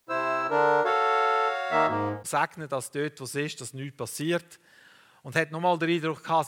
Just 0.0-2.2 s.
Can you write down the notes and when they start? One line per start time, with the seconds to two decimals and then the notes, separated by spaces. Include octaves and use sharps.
0.09 C3 E4 C5 E6
0.50 D3 D4 A#4
0.85 F#4 A4 C#5 F5
1.71 D#3 A#3 E5
1.89 G#2 A#3